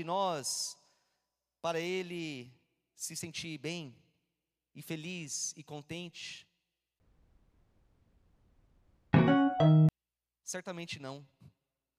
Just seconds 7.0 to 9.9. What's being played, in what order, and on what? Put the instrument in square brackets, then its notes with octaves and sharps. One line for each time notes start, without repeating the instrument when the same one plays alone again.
[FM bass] C3 [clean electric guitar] E3 A#3 F#4
[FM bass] C#4 [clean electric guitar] F#5
[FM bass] D#3 [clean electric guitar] E5